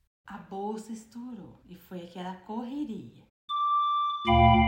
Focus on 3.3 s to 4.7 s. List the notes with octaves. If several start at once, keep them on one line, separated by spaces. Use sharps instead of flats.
D6
D2 A#2 F5 G5 B5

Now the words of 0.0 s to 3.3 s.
A bolsa estourou e foi aquela correria.